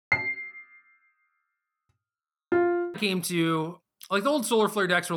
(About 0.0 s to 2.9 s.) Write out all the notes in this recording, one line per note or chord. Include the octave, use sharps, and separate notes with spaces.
C7
F4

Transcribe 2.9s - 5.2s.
came to, like the old solar flare decks, were